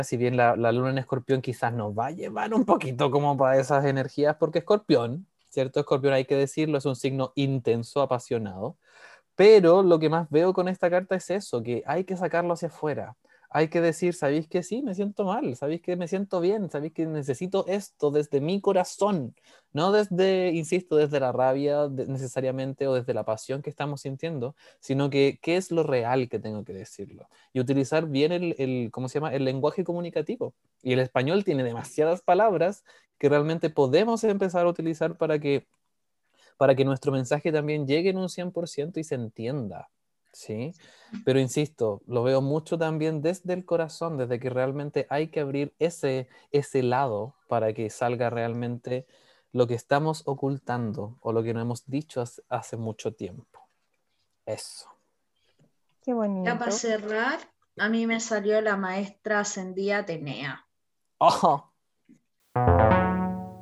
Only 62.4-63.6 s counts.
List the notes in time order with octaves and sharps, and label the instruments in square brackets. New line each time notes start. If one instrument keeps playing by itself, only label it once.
[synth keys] B2
F2
A2
F#3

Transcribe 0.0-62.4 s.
si bien la, la luna en escorpión quizás nos va a llevar un poquito como para esas energías, porque escorpión, ¿cierto? Escorpión hay que decirlo, es un signo intenso, apasionado, pero lo que más veo con esta carta es eso, que hay que sacarlo hacia afuera. Hay que decir, ¿sabéis que sí? Me siento mal, ¿sabéis que me siento bien? ¿Sabéis que necesito esto desde mi corazón? No desde, insisto, desde la rabia necesariamente o desde la pasión que estamos sintiendo, sino que qué es lo real que tengo que decirlo. Y utilizar bien el, el, ¿cómo se llama? El lenguaje comunicativo. Y el español tiene demasiadas palabras que realmente podemos empezar a utilizar para que, para que nuestro mensaje también llegue en un 100% y se entienda. ¿Sí? Pero insisto, lo veo mucho también desde el corazón, desde que realmente hay que abrir ese, ese lado para que salga realmente lo que estamos ocultando o lo que no hemos dicho hace, hace mucho tiempo. Eso. Qué Ya bonito. para cerrar, a mí me salió la maestra ascendida Atenea. ¡Oh!